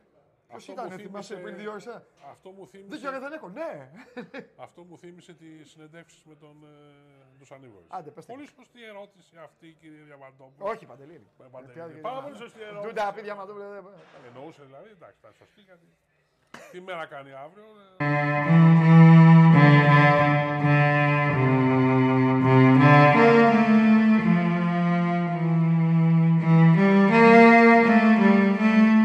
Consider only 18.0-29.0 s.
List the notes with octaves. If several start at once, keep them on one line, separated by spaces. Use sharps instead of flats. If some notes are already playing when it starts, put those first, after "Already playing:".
Already playing: D3
E3
E3
D3
D3
D3
C3
C3
D3
A#3
A3
F3
E3
E3
G3
A#3
A3
G3
A3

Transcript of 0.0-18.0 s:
σε. Ποιος Αυτό ήταν, μου θυμάσαι θύμισε- πριν δύο ώρες. ε; Αυτό μου Δίκιο ρε θύμισε, δεν έχω, ναι. αυτό μου θύμισε τις συνεντεύξεις με τον ε, τους ανήβορους. Άντε, πες τα. Πολύ σωστή ερώτηση αυτή, κύριε Διαμαντόπουλο. Όχι, Παντελή. Ε, Παντελή. Πάρα πολύ σωστή ερώτηση. Τούντα, πει διαματόπουλο. δεν- Εννοούσε δηλαδή, εντάξει, ήταν σωστή γιατί. Τι μέρα κάνει αύριο,